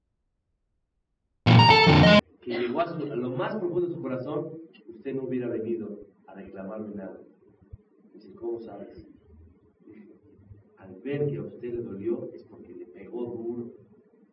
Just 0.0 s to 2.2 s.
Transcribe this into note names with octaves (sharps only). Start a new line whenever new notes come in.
A#2 E3
A#5
A4
F2 D3
G#3 D#5